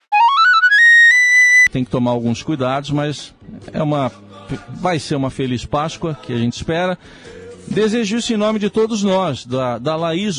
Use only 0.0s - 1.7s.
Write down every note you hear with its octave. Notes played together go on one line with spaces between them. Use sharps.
G#5
A#5
C#6
E6
F#6
E6
F#6
G#6
A#6
B6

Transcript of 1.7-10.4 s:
tem que tomar alguns cuidados, mas é uma vai ser uma feliz Páscoa que a gente espera. Desejo isso em nome de todos nós, da, da Laís